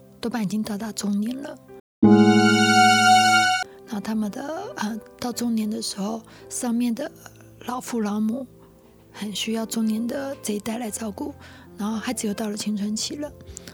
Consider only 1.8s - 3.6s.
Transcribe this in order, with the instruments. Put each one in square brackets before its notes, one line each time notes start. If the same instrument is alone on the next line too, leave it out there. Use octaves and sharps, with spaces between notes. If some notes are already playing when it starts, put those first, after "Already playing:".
[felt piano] A2 G#3 [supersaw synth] F#5 F6